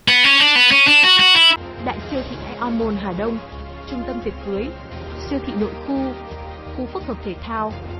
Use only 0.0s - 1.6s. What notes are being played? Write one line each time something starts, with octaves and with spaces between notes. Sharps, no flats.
B3
C#4
D4
B3
C#4
D4
F#4
F#4
E4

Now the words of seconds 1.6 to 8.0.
đại siêu thị Aeon Mall Hà Đông, trung tâm tiệc cưới, siêu thị nội khu, khu phức hợp thể thao,